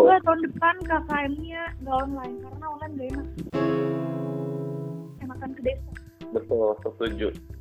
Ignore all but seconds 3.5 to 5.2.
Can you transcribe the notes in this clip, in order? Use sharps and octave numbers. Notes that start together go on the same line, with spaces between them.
C#3 E3 C4 E4 G#4 C#5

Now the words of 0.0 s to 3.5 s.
semoga tahun depan KKM-nya nggak online karena online gak enak